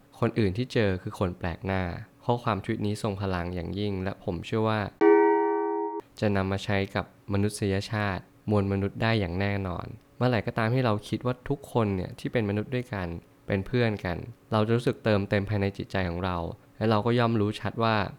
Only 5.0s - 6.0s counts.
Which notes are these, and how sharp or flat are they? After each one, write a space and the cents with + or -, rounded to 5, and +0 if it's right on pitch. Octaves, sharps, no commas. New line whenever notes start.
E4 +20 G#4 -15 F#5 +45